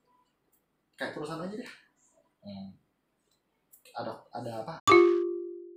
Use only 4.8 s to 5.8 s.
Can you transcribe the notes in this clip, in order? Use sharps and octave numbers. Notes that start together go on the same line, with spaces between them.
F4 G4 D6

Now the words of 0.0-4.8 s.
kayak perusahaan aja deh. Hmm. ada ada apa?